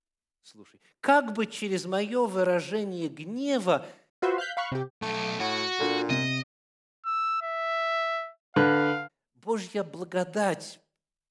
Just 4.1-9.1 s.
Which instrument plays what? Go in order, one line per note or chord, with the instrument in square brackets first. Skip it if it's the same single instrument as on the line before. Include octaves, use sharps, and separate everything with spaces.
[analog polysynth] F4 F#4 B4 C5 E5
F5 F#6 G6 B6
F5 B5 C#6 F#6
C3 G4
[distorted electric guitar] B1 [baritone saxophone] A3
[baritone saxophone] A2 [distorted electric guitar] F#4
[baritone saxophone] A#2 [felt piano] D4 F4 A4
[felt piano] C3 [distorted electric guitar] D#5
[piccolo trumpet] E6
E5
[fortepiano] D3 B4 [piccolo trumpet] F5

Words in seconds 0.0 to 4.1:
Слушай, как бы через мое выражение гнева